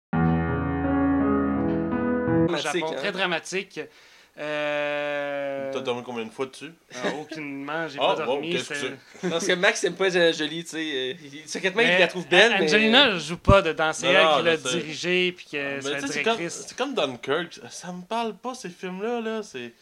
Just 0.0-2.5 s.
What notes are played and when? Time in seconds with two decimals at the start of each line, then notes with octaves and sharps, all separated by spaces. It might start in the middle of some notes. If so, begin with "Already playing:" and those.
0.13 E2
0.48 C#3
0.84 C#4
1.20 G#3
1.56 E3
1.92 B3
2.27 E3